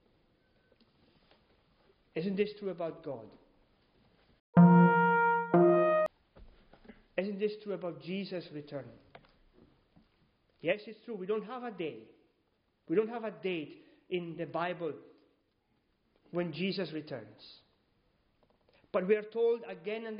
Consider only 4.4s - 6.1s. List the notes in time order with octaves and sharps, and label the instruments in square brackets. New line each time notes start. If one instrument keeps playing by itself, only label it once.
[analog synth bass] F3 [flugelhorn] A#4
[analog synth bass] F3 [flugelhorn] D#5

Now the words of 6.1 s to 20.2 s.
Isn't this true about Jesus returning? Yes, it's true. We don't have a day. We don't have a date in the Bible when Jesus returns. But we are told again and